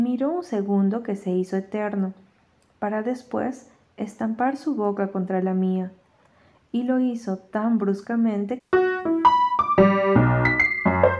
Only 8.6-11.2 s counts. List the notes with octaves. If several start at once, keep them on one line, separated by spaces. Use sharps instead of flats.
F#4
E4
B5
D6
G3
B1
B6
C7
F#2
C5